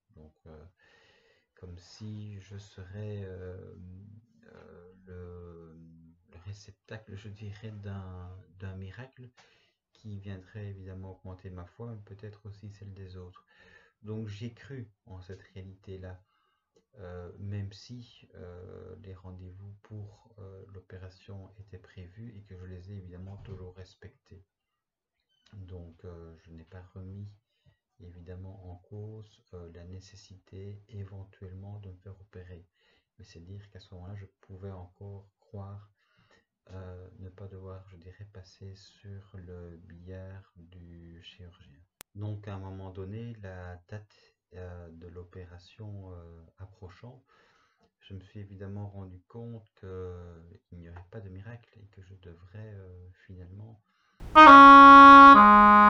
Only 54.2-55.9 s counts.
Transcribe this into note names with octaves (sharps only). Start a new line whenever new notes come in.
D#4
C#4
G#3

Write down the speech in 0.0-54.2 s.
Donc, comme si je serais le réceptacle, je dirais, d'un miracle qui viendrait évidemment augmenter ma foi, mais peut-être aussi celle des autres. Donc j'ai cru en cette réalité-là, euh, même si euh, les rendez-vous pour euh, l'opération étaient prévus et que je les ai évidemment toujours respectés. Donc je n'ai pas remis évidemment en cause la nécessité éventuellement de me faire opérer. Mais c'est dire qu'à ce moment-là, je pouvais encore croire euh, ne pas devoir, je dirais, passer sur le billard du chirurgien. Donc à un moment donné, la date euh, de l'opération euh, approchant, je me suis évidemment rendu compte qu'il n'y aurait pas de miracle et que je devrais finalement